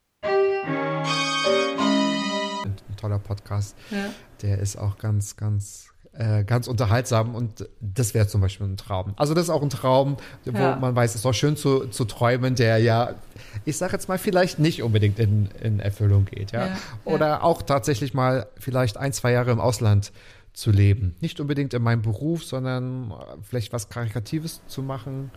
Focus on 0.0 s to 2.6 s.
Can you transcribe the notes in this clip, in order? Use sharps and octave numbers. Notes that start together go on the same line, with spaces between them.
G4 D#5
D#3 C#4
C#6 D#6 G6
A#3 C#4 G4 C#5 D5
E3 G#3 C#4 D#5 B5 C6
G3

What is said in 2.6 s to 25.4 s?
ein toller Podcast. Der ist auch ganz, ganz, äh, ganz unterhaltsam und das wäre zum Beispiel ein Traum. Also das ist auch ein Traum, wo Ja. man weiß, es ist auch schön zu, zu träumen, der ja, ich sage jetzt mal, vielleicht nicht unbedingt in, in Erfüllung geht. Ja? Ja, Oder auch tatsächlich mal vielleicht ein, zwei Jahre im Ausland zu leben. Nicht unbedingt in meinem Beruf, sondern äh, vielleicht was Karikatives zu machen.